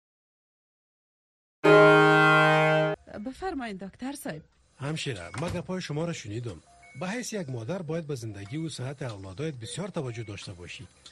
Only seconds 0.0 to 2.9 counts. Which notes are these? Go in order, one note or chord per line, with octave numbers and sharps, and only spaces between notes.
D#3 G#3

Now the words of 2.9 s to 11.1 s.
بفرمایید دکتر صاحب. همشیره مگه پای شما را شنیدم. به حیث یک مادر باید به زندگی و صحت اولادایت بسیار توجه داشته باشی.